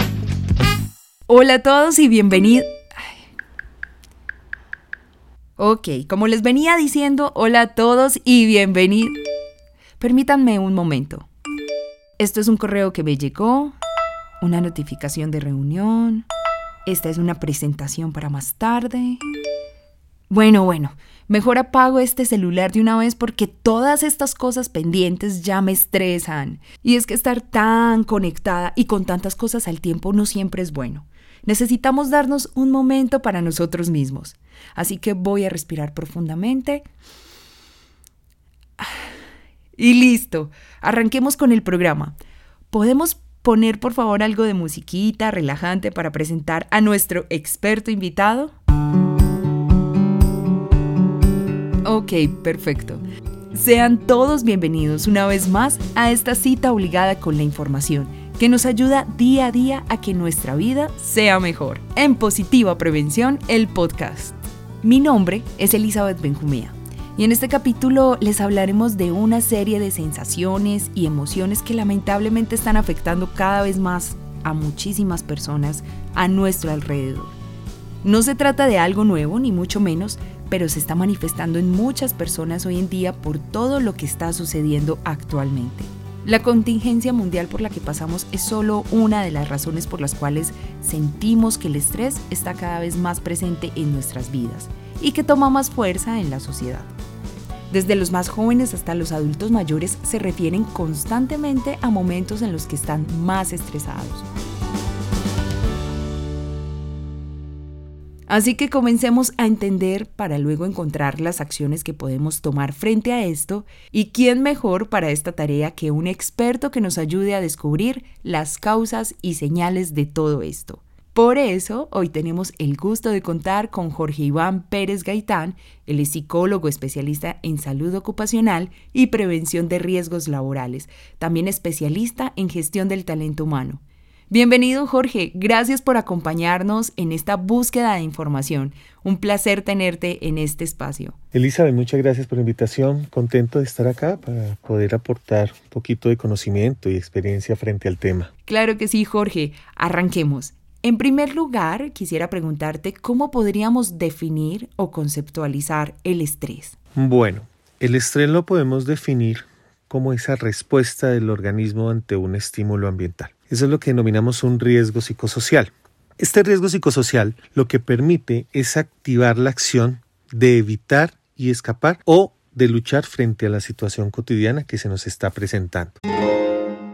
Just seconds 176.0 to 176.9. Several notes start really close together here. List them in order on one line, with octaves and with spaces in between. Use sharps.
G#3 A4 F4 D#4 C5